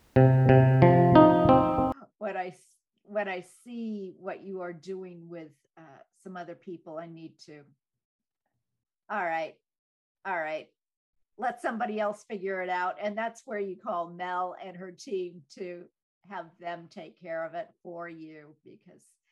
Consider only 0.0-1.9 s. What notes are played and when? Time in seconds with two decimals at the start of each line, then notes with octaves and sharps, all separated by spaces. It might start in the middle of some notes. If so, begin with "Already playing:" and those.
0.16 C3
0.49 C3
0.82 F3
1.15 D#4
1.49 C4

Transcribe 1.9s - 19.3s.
what I when I see what you are doing with uh, some other people, I need to. All right, all right. Let somebody else figure it out, and that's where you call Mel and her team to have them take care of it for you because